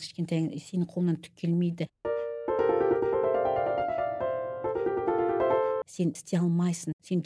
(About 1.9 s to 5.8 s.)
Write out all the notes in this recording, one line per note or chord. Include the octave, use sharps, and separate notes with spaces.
A#4 D5
A4 C5
G4 A#4
F4 A4
G4
G4 A#4
G4 A#4
A4 C5
C5 E5
D5 F5
E5 G5
D5 F5
D5 F5
F5
E5
D5 F5
C5 E5
A4 C5
G4 A#4
G4 A#4
G4 A#4
F4 A4
F4
G4
C5 E5
A4 C5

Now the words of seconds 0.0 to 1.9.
кішкентай сенің қолыңнан түк келмейді